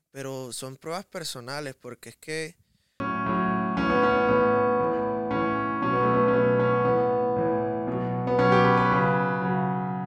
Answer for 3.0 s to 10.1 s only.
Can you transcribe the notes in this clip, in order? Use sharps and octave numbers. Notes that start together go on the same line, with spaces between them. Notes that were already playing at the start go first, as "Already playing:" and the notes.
Already playing: A2 F#3 C#4
A2 F#3
A2 E3 C#4
B3
C#4
A2 E3 B3
A2 E3
A2 E3 C#4
B2 F#3 C#4
B3
A3
B3
C#4
B2 F#3 B3
C#4
A2 E3 B3
A2 E3
B2 F#3
B3
B2 F#3 C#4
G4
B4
B4
C#3 F#3
C#3 F#3